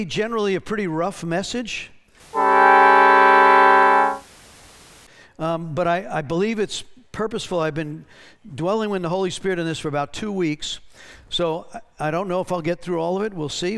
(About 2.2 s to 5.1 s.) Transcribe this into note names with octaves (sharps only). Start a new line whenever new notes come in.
G#3 C#4 G4 A4 G5 B5